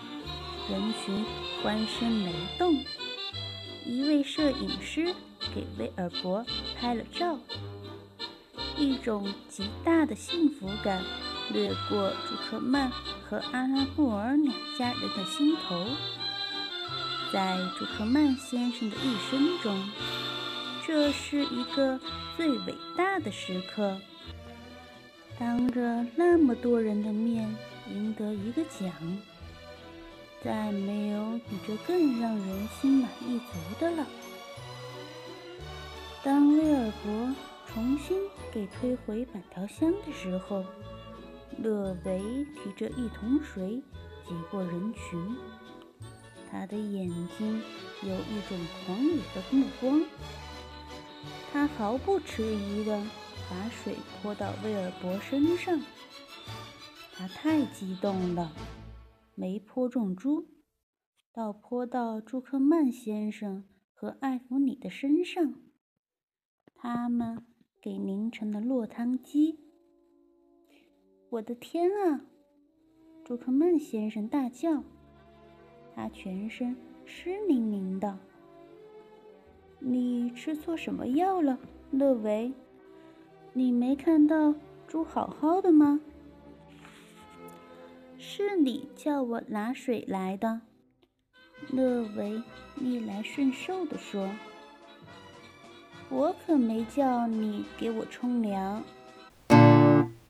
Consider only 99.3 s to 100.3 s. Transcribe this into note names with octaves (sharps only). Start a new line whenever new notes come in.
A#2 D3